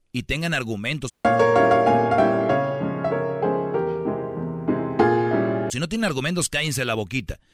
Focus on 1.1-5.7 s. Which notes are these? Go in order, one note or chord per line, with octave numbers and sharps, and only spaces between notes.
A#2 C#5 F5
A#4 C#5
G3 C#4 E4 C#5 F5
C#5 F5
A#2 F5 G#5
F5
G3 C#4 E4 E5 G5
C#3 C#5 F5
F3 G#3 C#4
E5
C#3 A#4 C#5
F3 G#3 C#4 G#4 C5
E2 G4 A#4
C3 E3 G#3 C4
E2
C3 E3 G#3 C4
A#2 F4 G#4
G3 C#4 E4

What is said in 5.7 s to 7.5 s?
Si no tienen argumentos, cállense la boquita.